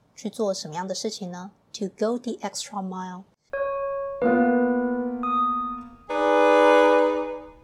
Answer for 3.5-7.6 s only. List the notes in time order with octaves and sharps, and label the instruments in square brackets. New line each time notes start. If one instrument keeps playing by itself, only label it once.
[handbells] C#5
[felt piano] A#3 B3 F4 [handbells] B4
[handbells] D#6
[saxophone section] D#4 G#4 B4 D5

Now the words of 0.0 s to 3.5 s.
去做什么样的事情呢？To go the extra mile。